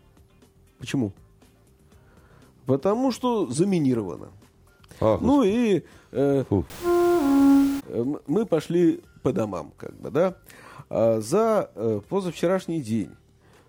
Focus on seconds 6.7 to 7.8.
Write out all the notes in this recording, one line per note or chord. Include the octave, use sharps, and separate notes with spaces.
F4
C#4